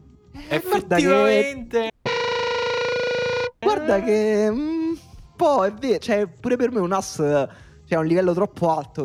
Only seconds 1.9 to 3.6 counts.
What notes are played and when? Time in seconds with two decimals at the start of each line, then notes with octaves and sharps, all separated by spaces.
2.06 A#4 B4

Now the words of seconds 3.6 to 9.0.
guarda che mm, un po' è vero, cioè pure per me un ass cioè, un livello troppo alto.